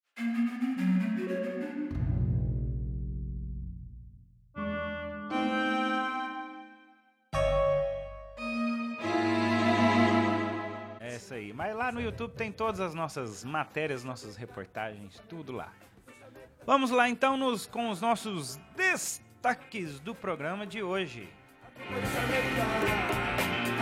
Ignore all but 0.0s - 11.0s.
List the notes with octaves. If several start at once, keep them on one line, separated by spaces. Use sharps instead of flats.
A#3
B3
B3
C4
F#3
A3
F#4
C#5
B3
D4
F1 A#1
E2 G#3 D4 C#6
A3 B3 C4 D#4 G5
G1 C#5 D#5 E5 G5 C#6
A#3 D#5
G#2 G#3 A#3 E4 F4 E5